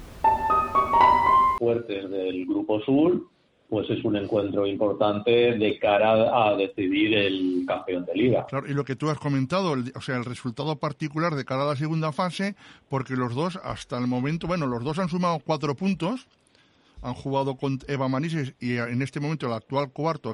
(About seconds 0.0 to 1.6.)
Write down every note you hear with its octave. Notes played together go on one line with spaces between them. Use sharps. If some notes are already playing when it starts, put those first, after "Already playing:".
A5
D#6
C#6
A#5
B5
C6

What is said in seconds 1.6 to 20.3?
fuertes del grupo sur, pues es un encuentro importante de cara a decidir el campeón de liga. Claro, y lo que tú has comentado, o sea, el resultado particular de cara a la segunda fase, porque los dos hasta el momento, bueno, los dos han sumado cuatro puntos, han jugado con Eva Manises y en este momento el actual cuarto,